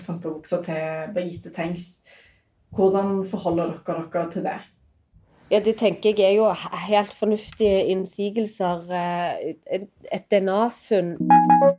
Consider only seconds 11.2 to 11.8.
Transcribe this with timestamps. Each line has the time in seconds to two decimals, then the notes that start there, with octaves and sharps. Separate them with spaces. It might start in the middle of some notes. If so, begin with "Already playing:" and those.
Already playing: F3 B3 D#4
11.30 G#5
11.50 G#5
11.62 C#5